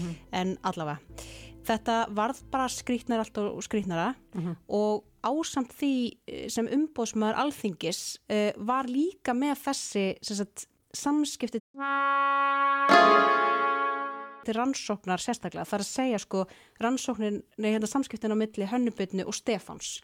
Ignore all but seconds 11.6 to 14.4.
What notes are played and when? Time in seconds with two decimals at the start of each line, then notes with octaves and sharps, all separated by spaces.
11.77 C#4
12.89 A3 F4 G#4